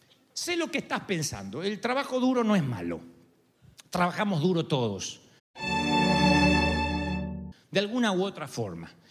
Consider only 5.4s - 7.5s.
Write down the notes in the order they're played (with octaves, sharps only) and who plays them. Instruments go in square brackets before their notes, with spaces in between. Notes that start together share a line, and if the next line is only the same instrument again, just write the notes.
[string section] D#2 D3 F#3 A5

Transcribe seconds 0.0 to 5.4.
Sé lo que estás pensando, el trabajo duro no es malo, trabajamos duro todos,